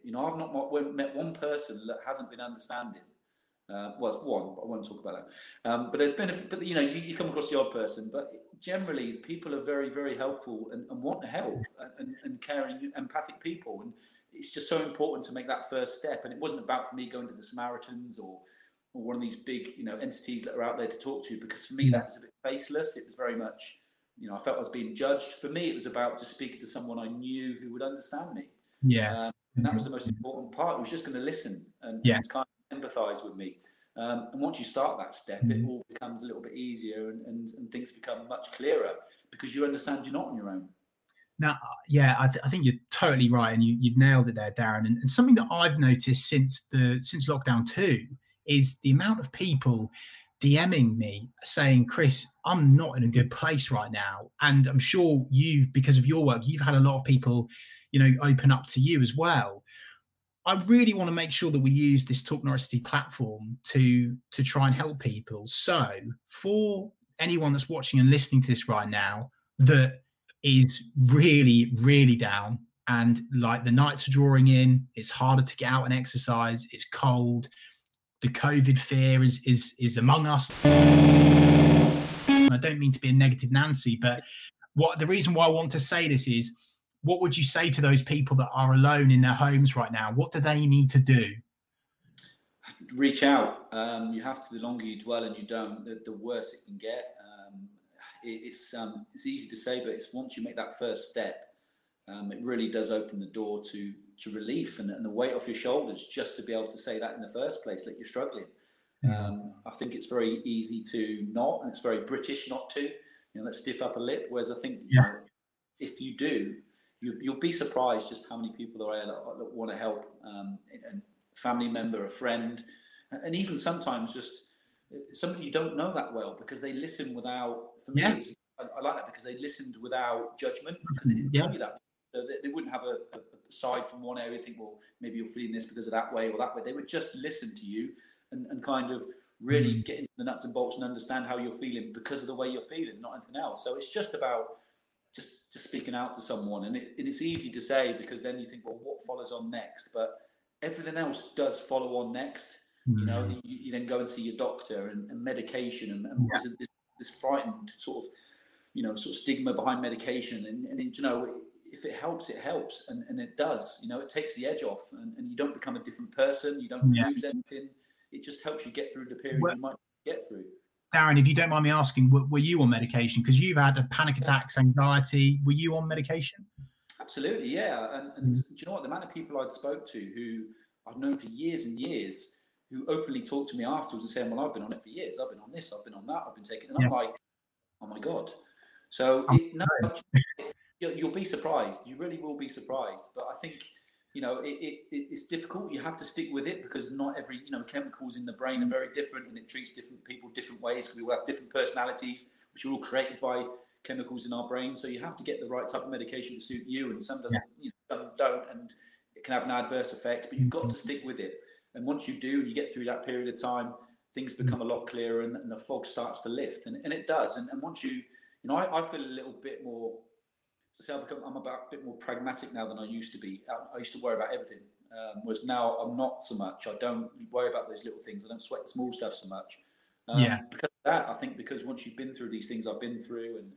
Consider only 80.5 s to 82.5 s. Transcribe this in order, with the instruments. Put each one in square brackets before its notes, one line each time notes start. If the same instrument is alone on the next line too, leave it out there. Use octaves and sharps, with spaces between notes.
[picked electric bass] E2 D3 D4
C#4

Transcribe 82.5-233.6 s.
And I don't mean to be a negative Nancy, but what the reason why I want to say this is what would you say to those people that are alone in their homes right now? What do they need to do? Reach out. Um, you have to. The longer you dwell and you don't, the, the worse it can get. Um, it, it's um, it's easy to say, but it's once you make that first step, um, it really does open the door to to relief and, and, the weight off your shoulders just to be able to say that in the first place that you're struggling. Um, I think it's very easy to not, and it's very British not to. You know, let's stiff up a lip. Whereas I think yeah. know, if you do, you, will be surprised just how many people there are that, that want to help, um, and family member, a friend, and even sometimes just uh, somebody you don't know that well because they listen without. For me, yeah. I, I, like that because they listened without judgment because they didn't yeah. know you that so they, they wouldn't have a, a, side from one area, think, well, maybe you're feeling this because of that way or that way. They would just listen to you and, and kind of really mm. get into the nuts and bolts and understand how you're feeling because of the way you're feeling, not anything else. So it's just about just just speaking out to someone, and, it, and it's easy to say because then you think, well, what follows on next? But everything else does follow on next. Mm. You know, mm. you, you, then go and see your doctor and, and medication, and, and yeah. there's this, this frightened sort of, you know, sort of stigma behind medication, and, and you know if it helps, it helps, and, and it does. You know, it takes the edge off, and, and you don't become a different person. You don't yeah. lose anything. It just helps you get through the period well, you might get through. Darren, if you don't mind me asking, were, were you on medication? Because you've had panic attacks, anxiety. Were you on medication? Absolutely, yeah. And, and mm-hmm. do you know what? The amount of people I'd spoke to who I've known for years and years who openly talked to me afterwards and saying, "Well, I've been on it for years. I've been on this. I've been on that. I've been taking." It, and yeah. I'm like, "Oh my god!" So it, no, you'll be surprised. You really will be surprised. But I think you know it, it, it's difficult. You have to stick with it because not every you know chemicals in the brain are very different, and it treats different people different ways. Because we all have different personalities, which are all created by chemicals in our brain. So you have to get the right type of medication to suit you, and some doesn't, yeah. you know, some don't, and it can have an adverse effect. But you've got to stick with it. And once you do, and you get through that period of time, things become a lot clearer, and, and the fog starts to lift, and, and it does. And, and once you, you know, I, I feel a little bit more to say I've become, I'm about a bit more pragmatic now than I used to be. I, I used to worry about everything, um, whereas now I'm not so much. I don't worry about those little things. I don't sweat the small stuff so much. Um, yeah. Because that, I think, because once you've been through these things I've been through, and,